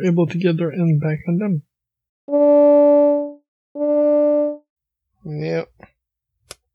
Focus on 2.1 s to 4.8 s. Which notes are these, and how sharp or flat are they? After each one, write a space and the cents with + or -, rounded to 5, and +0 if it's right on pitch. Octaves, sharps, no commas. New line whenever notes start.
D4 -15
D4 +10